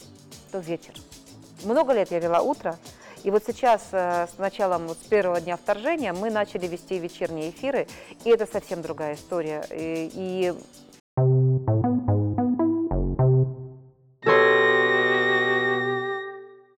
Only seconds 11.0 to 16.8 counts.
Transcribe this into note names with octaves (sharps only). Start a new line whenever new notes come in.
C3
A2
B3
G#2
B3
E4
F#1
C3
B2 G4 A4 C#5 C6 A#6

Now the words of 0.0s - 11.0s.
то вечер. Много лет я вела утро, и вот сейчас, э, с началом, вот с первого дня вторжения, мы начали вести вечерние эфиры, и это совсем другая история. И, и